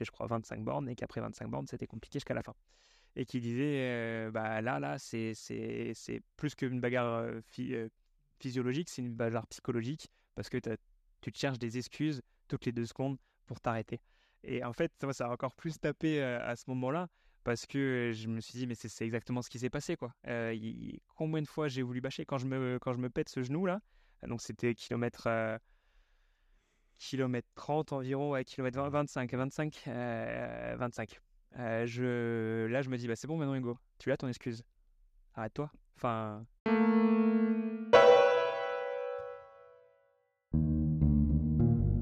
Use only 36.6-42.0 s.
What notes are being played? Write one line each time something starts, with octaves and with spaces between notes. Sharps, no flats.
A3 A#3
B4 C#5 E5 G5
D#2
D2
D#2
A#2
G1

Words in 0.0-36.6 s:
je crois, 25 bornes et qu'après 25 bornes, c'était compliqué jusqu'à la fin. Et qui disait bah là là c'est plus qu'une bagarre physiologique c'est une bagarre psychologique parce que tu te cherches des excuses toutes les deux secondes pour t'arrêter. Et en fait ça, ça a encore plus tapé à ce moment-là parce que je me suis dit mais c'est exactement ce qui s'est passé quoi. Combien de fois j'ai voulu bâcher? Quand je me quand je me pète ce genou là donc c'était kilomètre kilomètre 30 environ à kilomètre 25 25 25 euh, je... Là, je me dis, bah, c'est bon maintenant, Hugo, tu as ton excuse. Arrête-toi. Enfin,